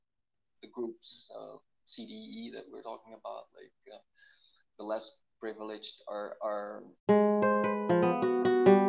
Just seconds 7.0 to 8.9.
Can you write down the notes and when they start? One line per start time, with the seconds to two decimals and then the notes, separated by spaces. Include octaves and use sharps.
7.09 G#3
7.42 C5
7.64 B4
7.89 F3
8.02 B3
8.22 F#4
8.45 F#4
8.66 G3